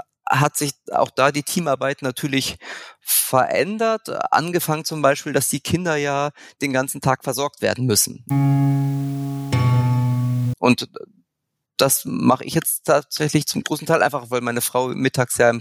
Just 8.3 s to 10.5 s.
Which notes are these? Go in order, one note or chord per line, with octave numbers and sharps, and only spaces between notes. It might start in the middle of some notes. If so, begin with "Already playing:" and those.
Already playing: C#3
B2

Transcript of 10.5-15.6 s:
Und das mache ich jetzt tatsächlich zum großen Teil einfach, weil meine Frau mittags ja im